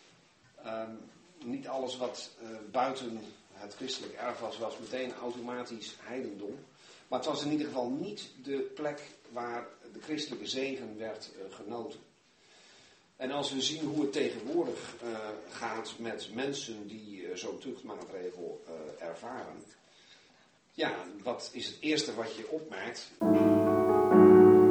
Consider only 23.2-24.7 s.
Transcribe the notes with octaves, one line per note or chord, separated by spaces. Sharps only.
G#2 F#3 A3 E4
D#4
F#4
G#4
G#2 F#3 A3 F#4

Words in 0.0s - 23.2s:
Um, niet alles wat uh, buiten het christelijk erf was, was meteen automatisch heidendom. Maar het was in ieder geval niet de plek waar de christelijke zegen werd uh, genoten. En als we zien hoe het tegenwoordig uh, gaat met mensen die zo'n tuchtmaatregel ervaren. Ja, wat is het eerste wat je opmerkt?